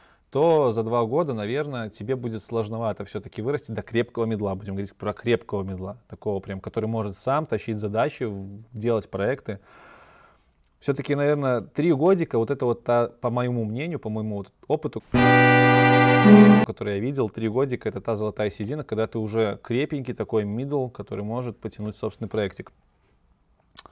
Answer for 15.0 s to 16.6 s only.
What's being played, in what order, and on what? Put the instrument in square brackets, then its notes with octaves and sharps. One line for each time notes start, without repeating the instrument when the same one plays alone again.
[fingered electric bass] B2 [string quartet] D4 G4 B4
[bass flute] G#3 [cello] A3